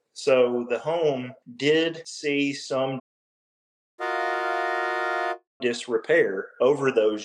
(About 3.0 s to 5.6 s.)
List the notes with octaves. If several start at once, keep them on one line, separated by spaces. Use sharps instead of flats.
F4 F#4 A#4 D#5 F5